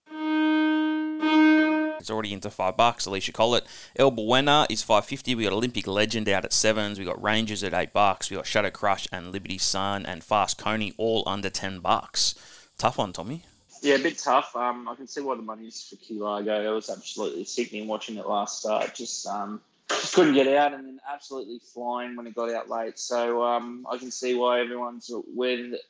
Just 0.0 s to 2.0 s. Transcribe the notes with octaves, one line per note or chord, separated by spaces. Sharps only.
D#4
D#4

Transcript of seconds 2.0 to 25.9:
It's already into five bucks. Alicia Collett. El Buena is 550. We got Olympic Legend out at sevens. We got Rangers at eight bucks. We got Shadow Crush and Liberty Sun and Fast Coney all under 10 bucks. Tough one, Tommy. Yeah, a bit tough. Um, I can see why the money's for Key Largo. It was absolutely sickening watching it last start. Just um, just couldn't get out, and then absolutely flying when it got out late. So um, I can see why everyone's with